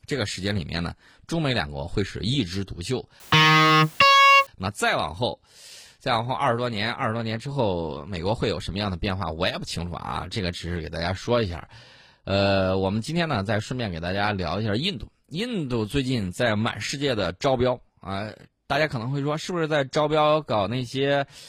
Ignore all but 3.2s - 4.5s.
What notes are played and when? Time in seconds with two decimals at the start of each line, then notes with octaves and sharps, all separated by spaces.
3.33 D#3
4.01 C#5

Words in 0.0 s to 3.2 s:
这个时间里面呢，中美两国会是一枝独秀。